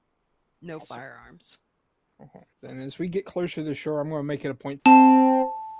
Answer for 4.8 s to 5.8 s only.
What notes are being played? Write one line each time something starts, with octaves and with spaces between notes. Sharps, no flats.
C4 A5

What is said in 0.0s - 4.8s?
no firearms. Uh-huh. Then as we get closer to the shore, I'm going to make it a point